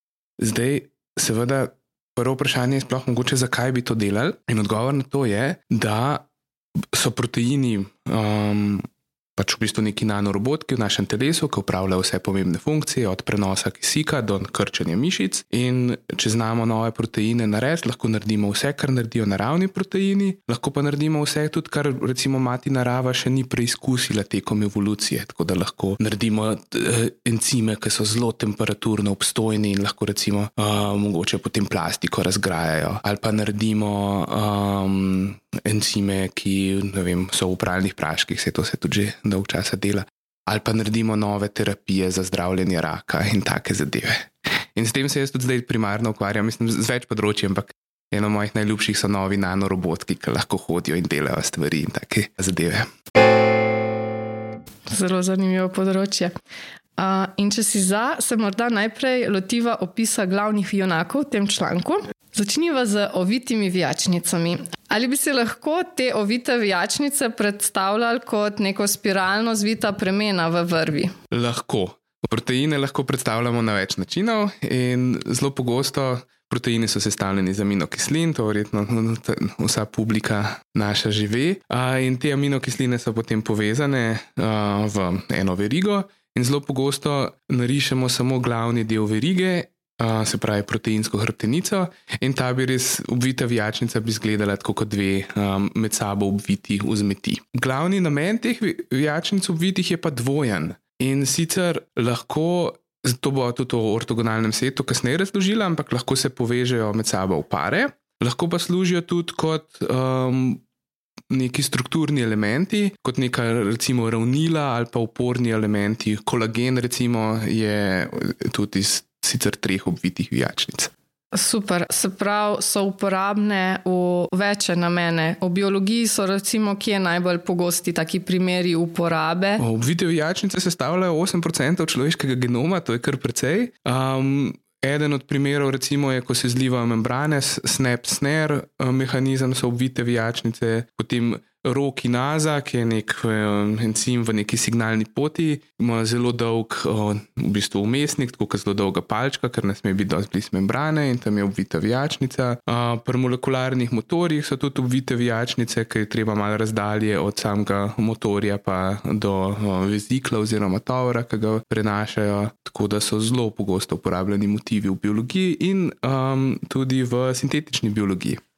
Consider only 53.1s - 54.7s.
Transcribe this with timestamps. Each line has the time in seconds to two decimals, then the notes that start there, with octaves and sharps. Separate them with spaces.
53.15 A2 C4 F#4 A4 G#5